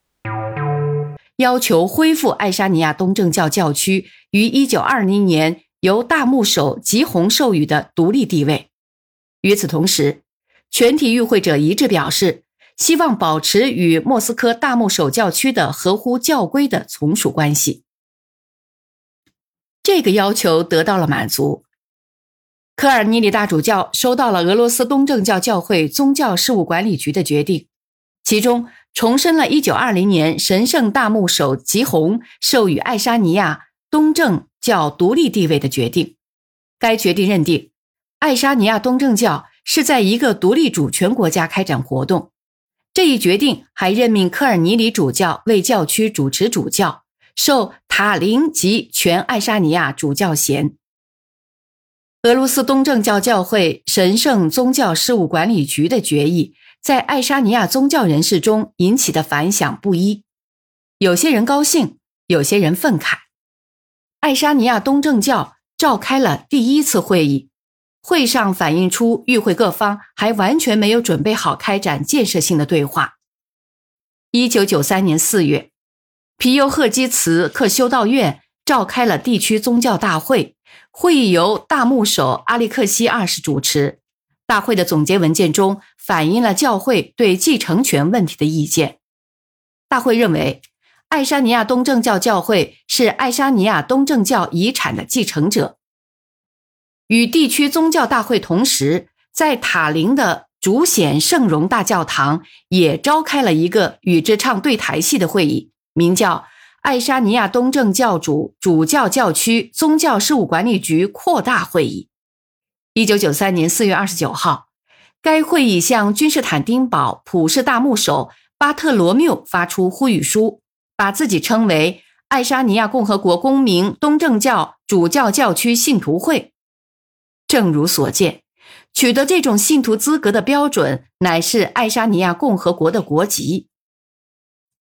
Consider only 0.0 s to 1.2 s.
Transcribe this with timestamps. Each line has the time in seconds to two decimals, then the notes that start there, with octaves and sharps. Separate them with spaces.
0.25 A2
0.56 D3